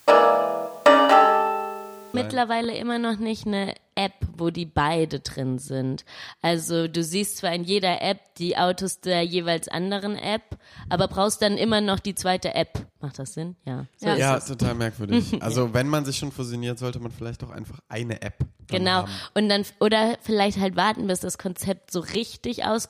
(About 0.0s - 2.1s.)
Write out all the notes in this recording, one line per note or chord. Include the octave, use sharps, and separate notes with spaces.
E3 G#3 A#3 D5
C#3 D#4 D5
G#3 G4 A4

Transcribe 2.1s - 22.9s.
mittlerweile immer noch nicht eine App, wo die beide drin sind. Also du siehst zwar in jeder App die Autos der jeweils anderen App, aber brauchst dann immer noch die zweite App. Macht das Sinn? Ja. So Ja. ist Ja, total merkwürdig. Also wenn man sich schon fusioniert, sollte man vielleicht doch einfach eine App Genau. haben. Und dann, oder vielleicht halt warten, bis das Konzept so richtig